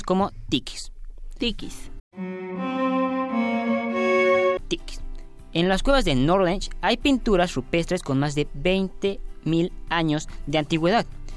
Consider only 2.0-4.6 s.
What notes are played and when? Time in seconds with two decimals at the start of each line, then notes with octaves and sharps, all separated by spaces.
2.14 F#3
2.58 C4
3.30 A#3 C#5
3.92 F#4 C#5